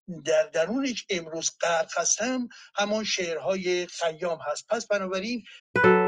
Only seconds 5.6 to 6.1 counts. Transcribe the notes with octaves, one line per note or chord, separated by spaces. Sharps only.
B4
F#3 A4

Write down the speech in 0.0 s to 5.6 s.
در درونش امروز غرق هستم همان شعرهای خیام هست. پس بنابراین